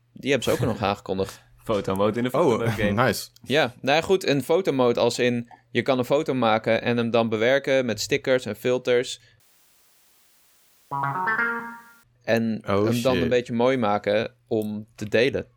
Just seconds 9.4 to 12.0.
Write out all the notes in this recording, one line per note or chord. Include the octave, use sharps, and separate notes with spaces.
C#3
C#3
F#3
A3
A#3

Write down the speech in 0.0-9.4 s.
Die hebben ze ook nog aangekondigd. Fotomode in de Oh, fotomode game. nice. Ja, nou ja, goed, een fotomode als in... Je kan een foto maken en hem dan bewerken met stickers en filters.